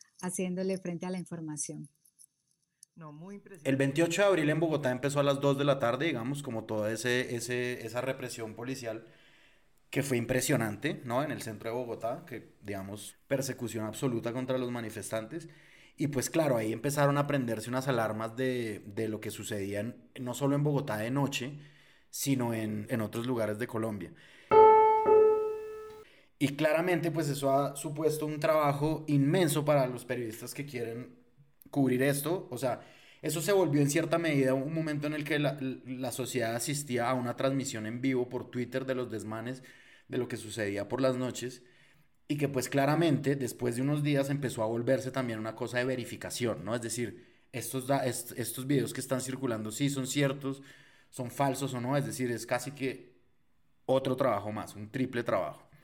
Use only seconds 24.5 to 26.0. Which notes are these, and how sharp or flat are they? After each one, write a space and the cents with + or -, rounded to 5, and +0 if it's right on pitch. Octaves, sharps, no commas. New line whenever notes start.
A4 -15
A4 -30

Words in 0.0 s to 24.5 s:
haciéndole frente a la información. No, muy el 28 de abril en Bogotá empezó a las 2 de la tarde, digamos, como toda ese, ese, esa represión policial que fue impresionante, ¿no? En el centro de Bogotá, que, digamos, persecución absoluta contra los manifestantes. Y pues claro, ahí empezaron a prenderse unas alarmas de, lo que sucedía no solo en Bogotá de noche, sino en, otros lugares de Colombia.